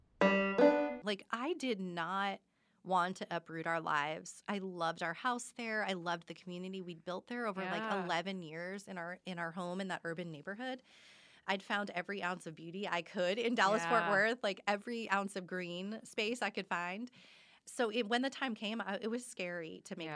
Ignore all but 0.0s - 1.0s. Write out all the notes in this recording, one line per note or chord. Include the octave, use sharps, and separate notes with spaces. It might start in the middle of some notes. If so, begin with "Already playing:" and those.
G3
B3 D4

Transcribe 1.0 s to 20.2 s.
Like, I did not want to uproot our lives. I loved our house there. I loved the community we'd built there over Yeah. like 11 years in our in our home in that urban neighborhood. I'd found every ounce of beauty I could in Dallas Fort Yeah. Worth, like every ounce of green space I could find. So it, when the time came, I, it was scary to make Yeah.